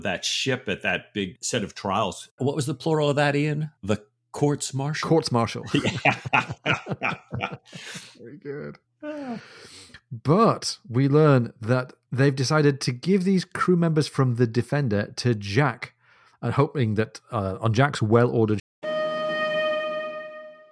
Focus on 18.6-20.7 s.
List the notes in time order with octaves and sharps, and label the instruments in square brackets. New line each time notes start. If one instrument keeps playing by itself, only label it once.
[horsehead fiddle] D#5